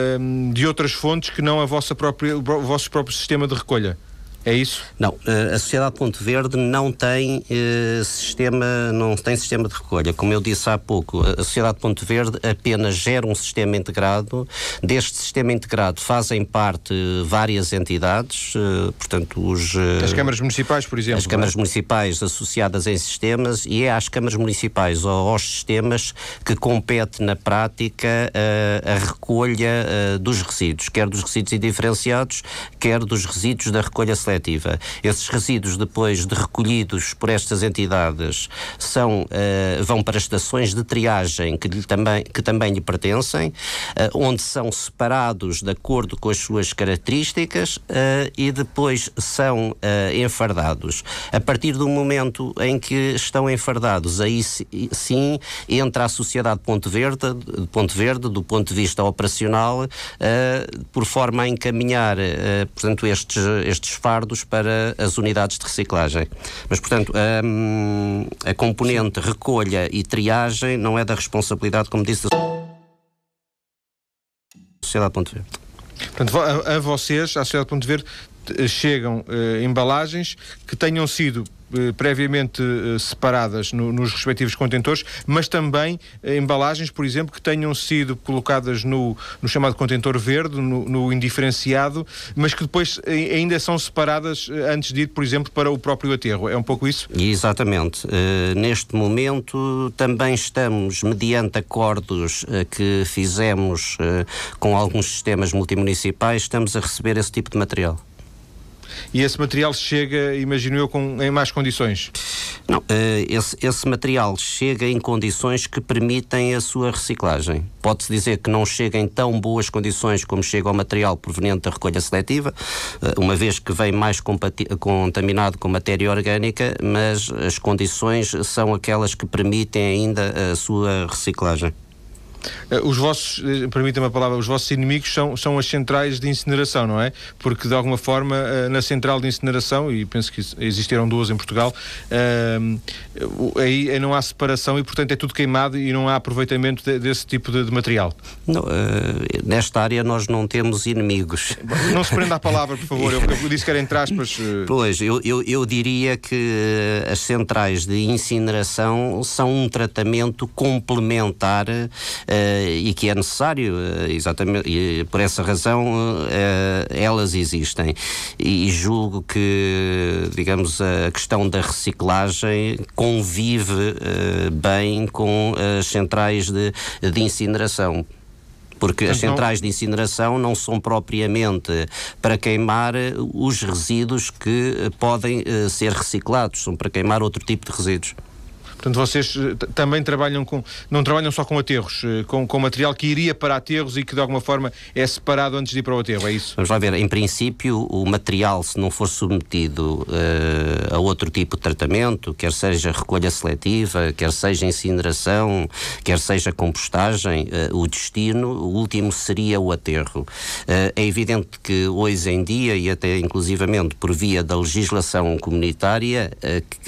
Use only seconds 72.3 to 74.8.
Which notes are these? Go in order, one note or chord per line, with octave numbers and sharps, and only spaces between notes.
E3 A5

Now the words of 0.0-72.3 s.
de outras fontes que não a vossa própria, o vosso próprio sistema de recolha? É isso? Não, eh, a Sociedade Ponto Verde não tem uh, sistema, não tem sistema de recolha. Como eu disse há pouco, a Sociedade Ponto Verde apenas gera um sistema integrado. Deste sistema integrado fazem parte várias entidades, uh, portanto os as câmaras municipais, por exemplo. As câmaras é? municipais associadas em sistemas e é às câmaras municipais ou aos sistemas que compete na prática a recolha dos resíduos, quer dos resíduos indiferenciados, quer dos resíduos da recolha seletiva coletiva. Esses resíduos, depois de recolhidos por estas entidades, são, uh, vão para estações de triagem que, também, que também lhe pertencem, uh, onde são separados de acordo com as suas características uh, e depois são enfardados. A partir do momento em que estão enfardados, aí sim entra a Sociedade Ponto Verde, Ponto Verde do ponto de vista operacional, por forma a encaminhar, portanto, estes, estes fardos para as unidades de reciclagem. Mas, portanto, a, a componente recolha e triagem não é da responsabilidade, como disse, da